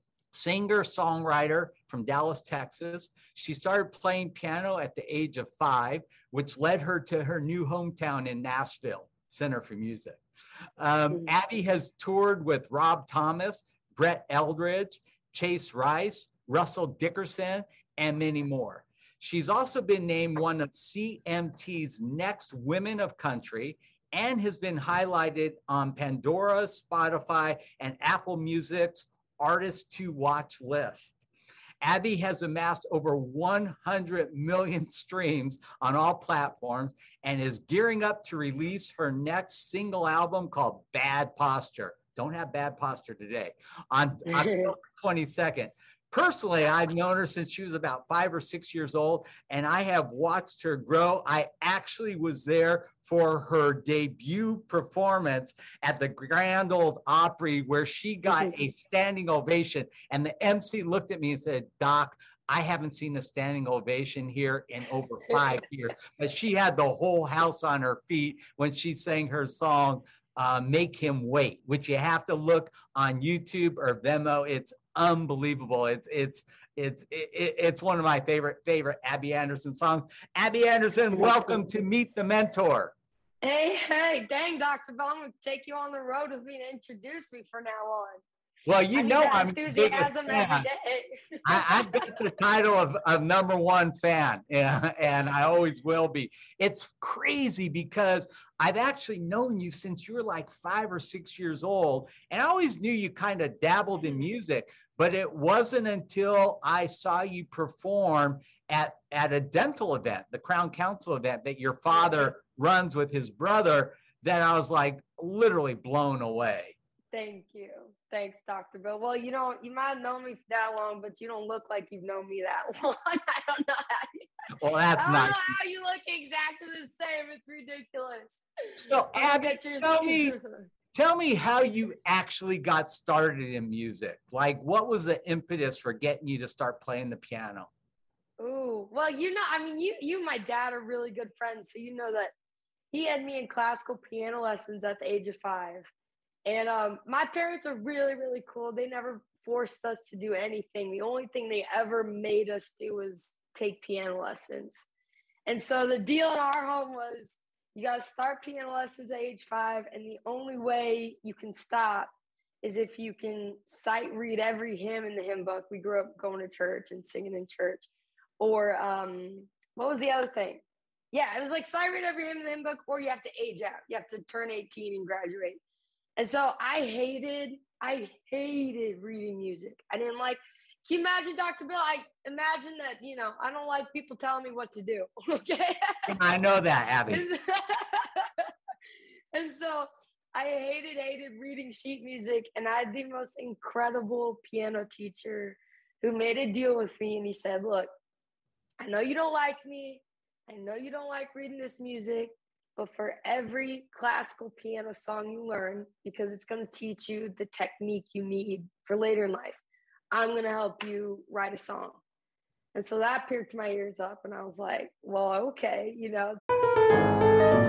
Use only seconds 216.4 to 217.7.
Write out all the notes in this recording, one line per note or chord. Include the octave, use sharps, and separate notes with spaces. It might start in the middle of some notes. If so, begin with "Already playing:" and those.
B4
A#4
A4
G#1 G#2 E3 G#3 G#4
A4
D#5
A#2 F#3 D5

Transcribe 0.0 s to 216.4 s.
singer songwriter from Dallas, Texas. She started playing piano at the age of five, which led her to her new hometown in Nashville, Center for Music. Um, mm-hmm. Abby has toured with Rob Thomas, Brett Eldredge, Chase Rice, Russell Dickerson, and many more. She's also been named one of CMT's next women of country and has been highlighted on Pandora, Spotify, and Apple Music's artist to watch list. Abby has amassed over 100 million streams on all platforms and is gearing up to release her next single album called Bad Posture. Don't have bad posture today on October 22nd. Personally, I've known her since she was about five or six years old, and I have watched her grow. I actually was there for her debut performance at the Grand Ole Opry, where she got a standing ovation. And the MC looked at me and said, Doc, I haven't seen a standing ovation here in over five years. But she had the whole house on her feet when she sang her song, uh, Make Him Wait, which you have to look on YouTube or Vimeo. It's unbelievable. It's it's it's it's one of my favorite favorite Abby Anderson songs. Abby Anderson, welcome to Meet the Mentor. Hey, hey, dang, Dr. Bill, I'm going to take you on the road with me to introduce me from now on. Well, you I know I'm enthusiasm every day. I, have got the title of, of number one fan, and, and I always will be. It's crazy because I've actually known you since you were like five or six years old, and I always knew you kind of dabbled in music, but it wasn't until I saw you perform at at a dental event, the Crown Council event that your father runs with his brother, that I was like literally blown away. Thank you. Thanks, Dr. Bill. Well, you know, you might have known me for that long, but you don't look like you've known me that long. I don't know how you, well, that's I don't know how you look exactly the same. It's ridiculous. So, Abby, tell me, tell me how you actually got started in music. Like, what was the impetus for getting you to start playing the piano? Ooh, well, you know, I mean, you, you, and my dad are really good friends, so you know that he had me in classical piano lessons at the age of five and um, my parents are really, really cool. They never forced us to do anything. The only thing they ever made us do was take piano lessons. And so the deal in our home was you got to start piano lessons at age five. And the only way you can stop is if you can sight read every hymn in the hymn book. We grew up going to church and singing in church. Or um, what was the other thing? Yeah, it was like sight read every hymn in the hymn book, or you have to age out. You have to turn 18 and graduate. And so I hated, I hated reading music. I didn't like, can you imagine, Dr. Bill? I imagine that, you know, I don't like people telling me what to do. Okay. I know that, Abby. and so I hated, hated reading sheet music. And I had the most incredible piano teacher who made a deal with me. And he said, Look, I know you don't like me. I know you don't like reading this music, but for every classical piano song you learn, because it's going to teach you the technique you need for later in life, I'm going to help you write a song. And so that perked my ears up, and I was like, well, okay, you know.